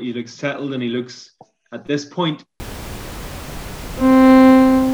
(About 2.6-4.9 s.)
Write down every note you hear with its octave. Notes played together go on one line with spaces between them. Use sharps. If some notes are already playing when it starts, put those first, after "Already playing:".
C4